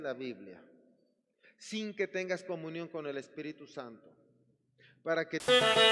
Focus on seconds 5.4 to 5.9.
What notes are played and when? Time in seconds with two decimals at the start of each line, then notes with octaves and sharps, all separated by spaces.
5.48 B3
5.61 A3
5.76 A3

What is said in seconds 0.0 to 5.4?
la Biblia, sin que tengas comunión con el Espíritu Santo. Para que